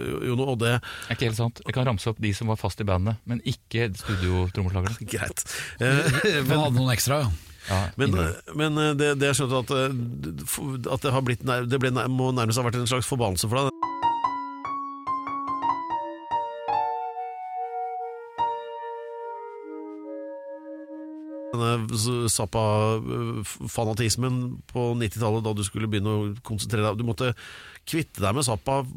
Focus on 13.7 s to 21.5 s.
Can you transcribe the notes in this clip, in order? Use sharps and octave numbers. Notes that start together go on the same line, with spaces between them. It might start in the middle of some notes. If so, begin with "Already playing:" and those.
Already playing: E4
C#4 B5
A#5
C#4 B5
C#4 C#6
C#4 C6
C#6
E4 C6
A#5
B5
D5 A#5
A#4 A#5
G#5
F#5 A5
F#5
A#4
A#4
D5 A#5
A#4
G#4
D#4
C#5
D#4
D#4
C#5